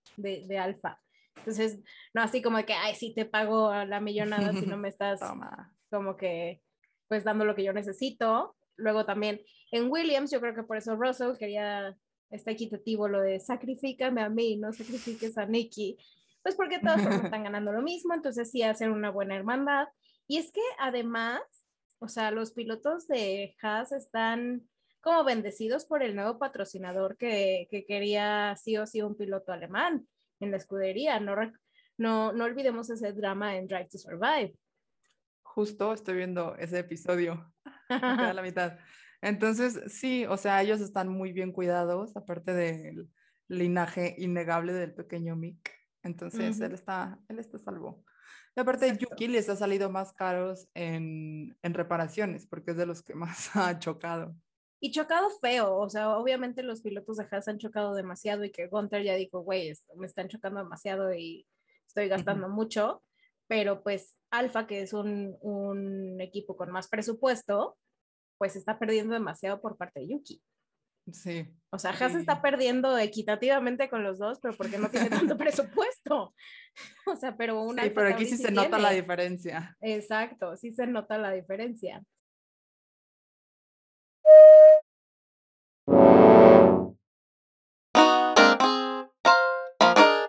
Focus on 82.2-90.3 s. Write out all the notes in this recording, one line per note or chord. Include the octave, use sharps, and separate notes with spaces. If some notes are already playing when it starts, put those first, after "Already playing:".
D#5
F#2 A2 C#3 G3 A3 B3
B3 D#4 F#4
G#3 A#3 C4 D4 A#4
C4 G#4
C5 F5 A#5
F3 A#3 F5 B5
D4 G#4 A#4 D5 D#5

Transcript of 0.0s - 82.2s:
de, de Alfa. Entonces, no así como que, ay, sí te pago la millonada si no me estás como que, pues dando lo que yo necesito. Luego también en Williams, yo creo que por eso Russell quería, está equitativo lo de sacrifícame a mí, no sacrifiques a Nicky. Pues porque todos están ganando lo mismo, entonces sí hacen una buena hermandad. Y es que además, o sea, los pilotos de Haas están como bendecidos por el nuevo patrocinador que, que quería sí o sí un piloto alemán en la escudería. No, no, no olvidemos ese drama en Drive to Survive. Justo estoy viendo ese episodio, a la mitad. Entonces, sí, o sea, ellos están muy bien cuidados, aparte del linaje innegable del pequeño Mick. Entonces, él, está, él está salvo. Y aparte, Yuki les ha salido más caros en, en reparaciones, porque es de los que más ha chocado y chocado feo, o sea, obviamente los pilotos de Haas han chocado demasiado y que Gunter ya dijo, güey, me están chocando demasiado y estoy gastando mucho, pero pues Alfa, que es un, un, equipo con más presupuesto, pues está perdiendo demasiado por parte de Yuki. Sí. O sea, Haas está perdiendo equitativamente con los dos, pero porque no tiene tanto presupuesto. O sea, pero una. Sí, pero aquí sí se nota la diferencia. Exacto, sí se nota la diferencia.